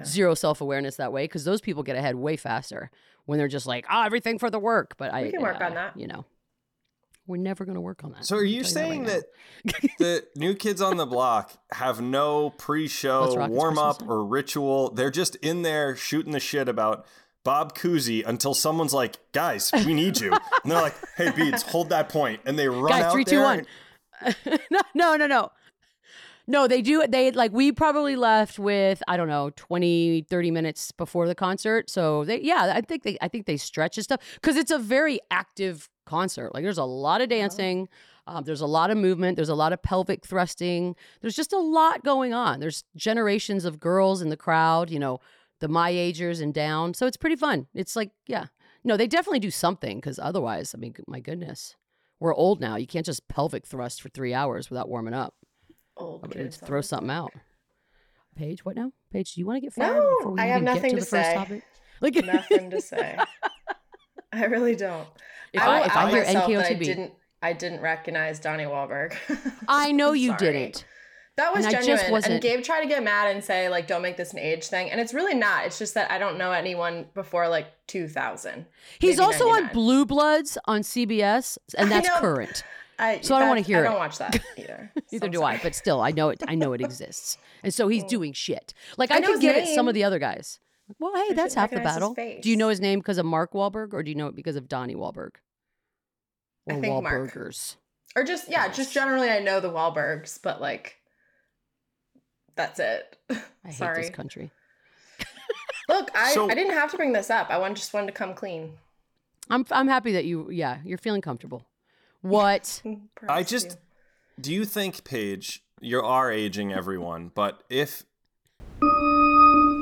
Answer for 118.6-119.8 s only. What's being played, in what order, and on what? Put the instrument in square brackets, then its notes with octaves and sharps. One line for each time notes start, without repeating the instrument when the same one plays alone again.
[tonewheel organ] D4 D#6